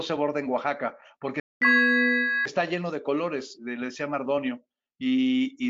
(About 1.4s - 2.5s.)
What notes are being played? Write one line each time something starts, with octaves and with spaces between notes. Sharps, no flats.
B3 C#6 G#6 B6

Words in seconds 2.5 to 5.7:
está lleno de colores, le decía Mardonio, y,